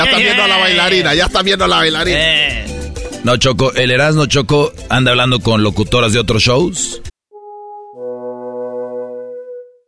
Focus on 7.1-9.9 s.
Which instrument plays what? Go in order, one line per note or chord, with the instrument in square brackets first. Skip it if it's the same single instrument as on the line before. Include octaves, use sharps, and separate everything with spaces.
[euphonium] G#4
[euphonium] B2 [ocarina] B4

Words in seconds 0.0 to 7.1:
ya, está ya. viendo a la bailarina, ya está viendo a la bailarina. Eh, No, Choco, el Erasno Choco anda hablando con locutoras de otros shows.